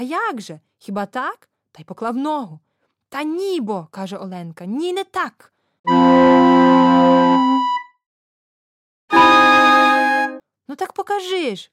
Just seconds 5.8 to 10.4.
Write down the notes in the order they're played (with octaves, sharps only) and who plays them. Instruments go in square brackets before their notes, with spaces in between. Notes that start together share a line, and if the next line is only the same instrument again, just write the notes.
[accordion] F3 [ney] C4 [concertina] B5
[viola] C4 D#4 [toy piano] E4 G4 B5 [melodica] G#5 [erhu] D#6